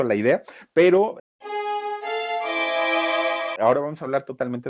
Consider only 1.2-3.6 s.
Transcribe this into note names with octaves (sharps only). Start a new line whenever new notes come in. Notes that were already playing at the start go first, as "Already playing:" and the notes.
G#4
A4 F5
E4 C5 D#5 E5 G#5 D6